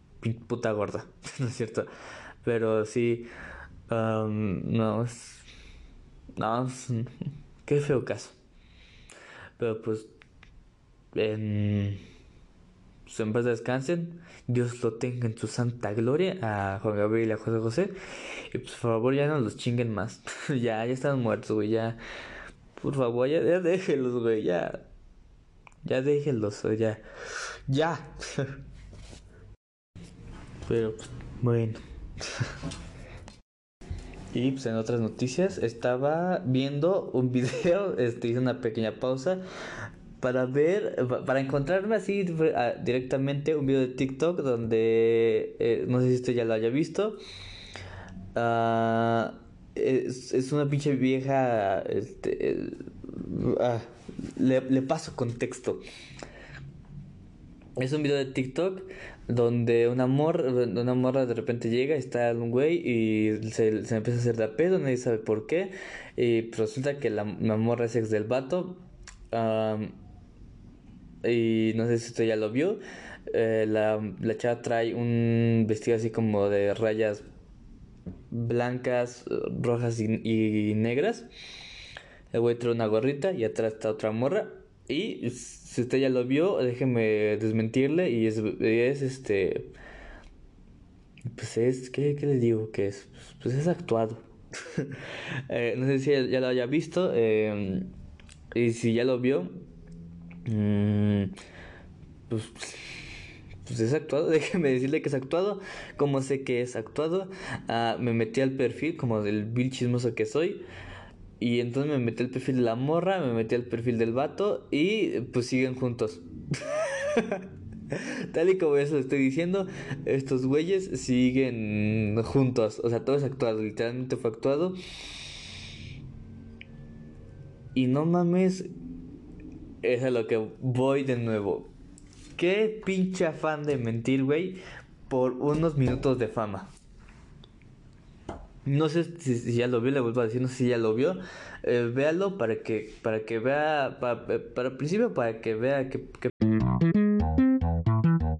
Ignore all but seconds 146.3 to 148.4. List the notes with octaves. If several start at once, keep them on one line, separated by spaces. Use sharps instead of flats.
A2
B1
E3
G#3
D#2
C4
E2
A2
E3
D#2